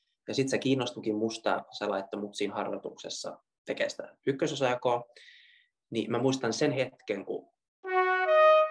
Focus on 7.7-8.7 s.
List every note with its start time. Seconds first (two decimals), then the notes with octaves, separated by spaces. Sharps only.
7.86 F#4
8.27 D#5